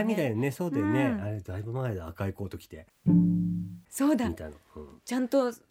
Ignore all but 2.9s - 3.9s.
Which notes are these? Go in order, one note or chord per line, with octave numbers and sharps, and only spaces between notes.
G#1 F3 D4